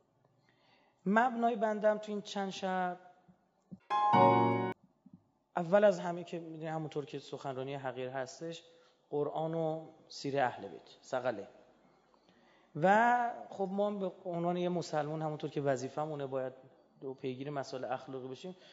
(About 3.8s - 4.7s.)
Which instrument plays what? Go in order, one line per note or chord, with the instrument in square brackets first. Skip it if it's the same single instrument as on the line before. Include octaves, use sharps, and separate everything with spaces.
[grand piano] G#5 C6
[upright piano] A#2 F#3 C#4 F#4 [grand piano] F#5 A#5